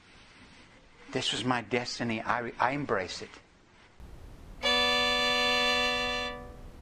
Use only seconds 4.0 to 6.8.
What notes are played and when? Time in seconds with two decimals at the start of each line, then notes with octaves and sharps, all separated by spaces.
4.63 B3 D5